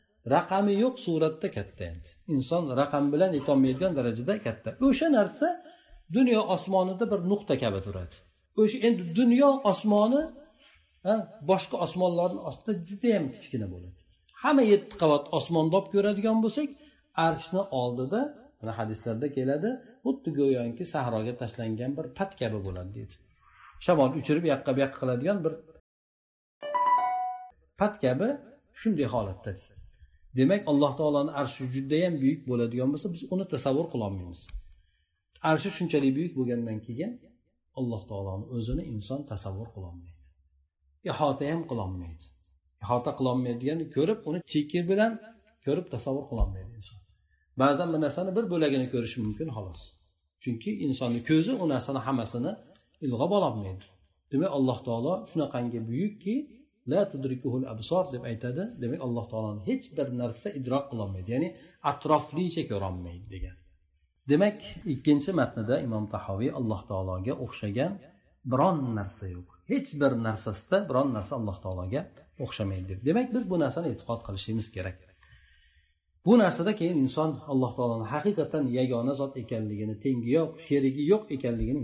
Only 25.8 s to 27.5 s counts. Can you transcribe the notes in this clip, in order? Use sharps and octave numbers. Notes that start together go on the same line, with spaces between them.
D5
B5
B5
F#5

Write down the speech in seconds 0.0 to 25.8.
raqami yo'q suratda katta endi. Inson raqam bilan yetolmaydigan darajada katta. O'sha narsa dunyo osmonida bir nuqta kabi turadi. O'sha endi dunyo osmoni boshqa osmonlarni ostida judayam kichkina bo'ladi. Hamma yetti qavat osmonni olib ko'radigan bo'lsak arshni oldida mana hadislarda keladi xuddi go'yoki sahroga tashlangan bir pat kabi bo'ladi deydi. Shamol uchirib yoqqa bu yoqqa qiladigan bir